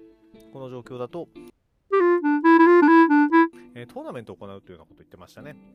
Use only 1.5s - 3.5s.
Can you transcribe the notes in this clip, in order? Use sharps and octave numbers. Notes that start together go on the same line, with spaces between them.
G4
F4
D4
E4
E4
F4
D4
E4
D4
E4